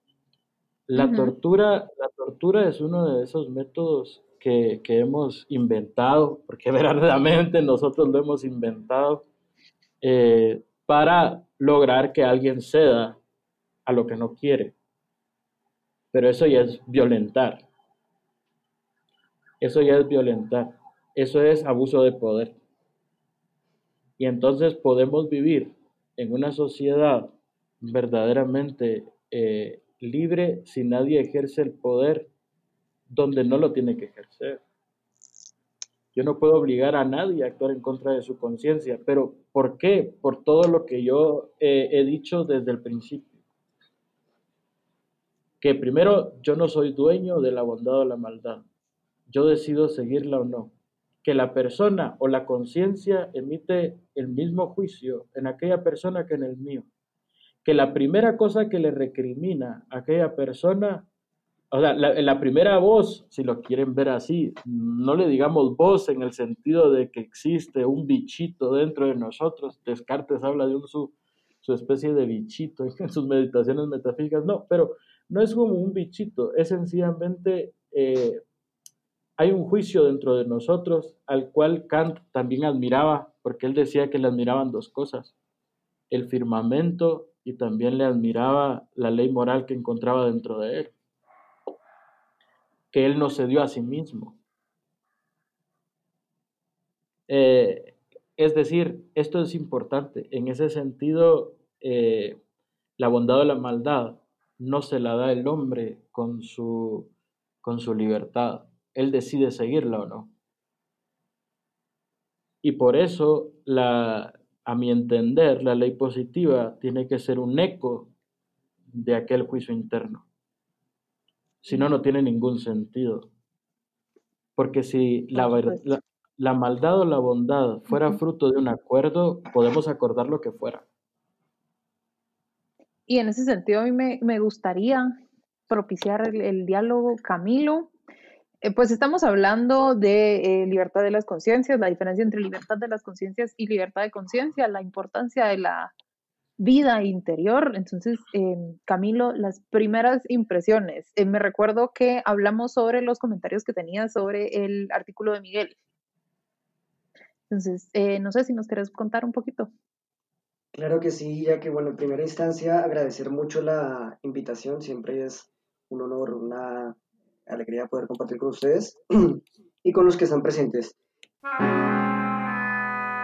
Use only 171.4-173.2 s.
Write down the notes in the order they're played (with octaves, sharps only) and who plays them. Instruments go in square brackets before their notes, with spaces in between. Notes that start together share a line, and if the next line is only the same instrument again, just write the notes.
[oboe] C#4
C4
[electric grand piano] B2 G#3 C#4 F#4 [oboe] B3
[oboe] C4
C4
C4
B3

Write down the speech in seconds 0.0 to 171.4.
La tortura, la tortura es uno de esos métodos que, hemos inventado, porque verdaderamente nosotros lo hemos inventado, eh, para lograr que alguien ceda a lo que no quiere. Pero eso ya es violentar. Eso ya es violentar. Eso es abuso de poder. Y entonces podemos vivir en una sociedad verdaderamente eh, libre si nadie ejerce el poder donde no lo tiene que ejercer. Yo no puedo obligar a nadie a actuar en contra de su conciencia, pero ¿por qué? Por todo lo que yo he dicho desde el principio. Que primero, yo no soy dueño de la bondad o la maldad. Yo decido seguirla o no. Que la persona o la conciencia emite el mismo juicio en aquella persona que en el mío. Que la primera cosa que le recrimina a aquella persona o sea, la, primera voz, si lo quieren ver así, no le digamos voz en el sentido de que existe un bichito dentro de nosotros. Descartes habla de un, su, especie de bichito en sus meditaciones metafísicas. No, pero no es como un bichito, es sencillamente eh, hay un juicio dentro de nosotros al cual Kant también admiraba, porque él decía que le admiraban dos cosas, el firmamento y también le admiraba la ley moral que encontraba dentro de él que Él no se dio a sí mismo. Eh, es decir, esto es importante. En ese sentido, eh, la bondad o la maldad no se la da el hombre con su, con su libertad. Él decide seguirla o no. Y por eso a mi entender, la ley positiva tiene que ser un eco de aquel juicio interno. Si no, no tiene ningún sentido. Porque si la, la, maldad o la bondad fuera fruto de un acuerdo, podemos acordar lo que fuera. Y en ese sentido, a mí me, gustaría propiciar el, diálogo, Camilo. Eh, pues estamos hablando de eh, libertad de las conciencias, la diferencia entre libertad de las conciencias y libertad de conciencia, la importancia de la vida interior. Entonces, eh, Camilo, las primeras impresiones. Eh, me recuerdo que hablamos sobre los comentarios que tenía sobre el artículo de Miguel. Entonces, eh, no sé si nos querés contar un poquito. Claro que sí, ya que, bueno, en primera instancia, agradecer mucho la invitación. Siempre es un honor, una alegría poder compartir con ustedes y con los que están presentes.